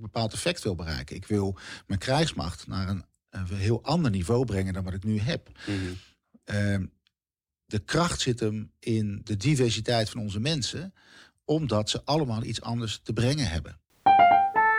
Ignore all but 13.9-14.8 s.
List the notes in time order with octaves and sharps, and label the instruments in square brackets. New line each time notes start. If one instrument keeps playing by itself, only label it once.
[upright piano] G5
F5
G5
[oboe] A4 [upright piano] A5